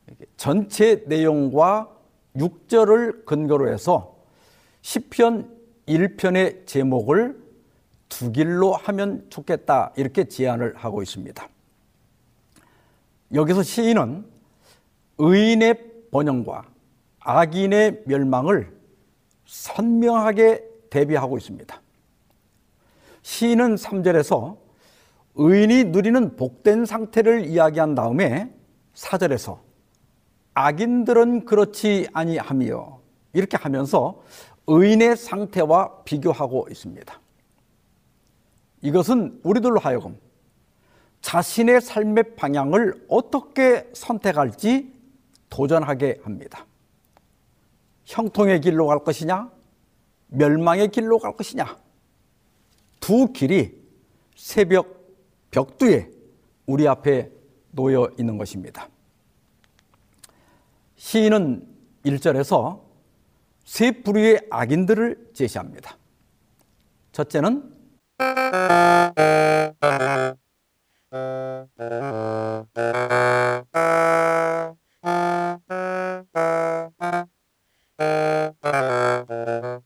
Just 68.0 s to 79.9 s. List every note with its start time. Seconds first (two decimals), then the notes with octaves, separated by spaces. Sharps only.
68.20 C4
68.36 C4
68.52 F#3
68.69 F3
69.18 D#3
69.83 D3
69.91 C#3
69.99 C3
70.07 C#3
70.16 C3
71.13 C3
71.79 A#2
71.90 A#2
72.01 C#3
72.11 A2
72.77 A#2
72.93 B2
73.10 B2
73.75 E3
75.05 F3
75.70 F#3
76.36 E3
77.01 F3
77.12 F3
78.00 D#3
78.65 D3
78.73 C#3
78.81 C3
78.89 B2
79.30 A#2
79.46 A#2
79.62 B2